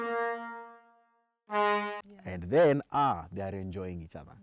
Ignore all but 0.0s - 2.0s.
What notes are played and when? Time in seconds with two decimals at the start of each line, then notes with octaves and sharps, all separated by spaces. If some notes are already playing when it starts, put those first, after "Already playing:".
Already playing: A#3
1.50 G#3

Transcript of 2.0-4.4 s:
Yeah. And then, ah, they are enjoying each other.